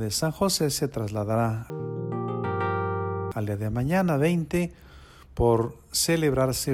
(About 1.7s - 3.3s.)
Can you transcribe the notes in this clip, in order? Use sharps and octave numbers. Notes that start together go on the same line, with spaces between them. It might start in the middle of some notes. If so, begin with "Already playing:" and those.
Already playing: D#3 G4 A#4
A#2
F3
A#2 G4
F3 G#4
G2 G4 A#4
F3 G4 A#4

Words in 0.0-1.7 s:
de San José se trasladará